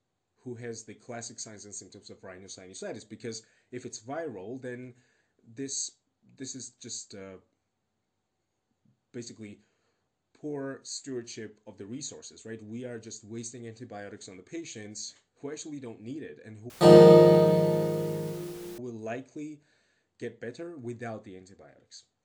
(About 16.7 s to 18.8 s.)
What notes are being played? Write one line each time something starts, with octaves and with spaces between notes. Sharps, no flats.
G#2 D#3 F3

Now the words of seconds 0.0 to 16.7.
who has the classic signs and symptoms of rhinosinusitis because if it's viral, then this this is just uh, basically poor stewardship of the resources, right? We are just wasting antibiotics on the patients who actually don't need it and who